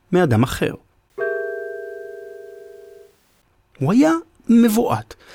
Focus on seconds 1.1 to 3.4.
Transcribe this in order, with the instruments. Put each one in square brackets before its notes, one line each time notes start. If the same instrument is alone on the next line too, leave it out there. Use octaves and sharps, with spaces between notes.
[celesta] G4 G#4 A#4 E5 G6